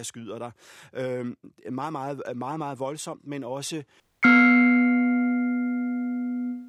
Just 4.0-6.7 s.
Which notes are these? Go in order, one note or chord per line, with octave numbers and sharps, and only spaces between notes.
B3 F6 C7 C#7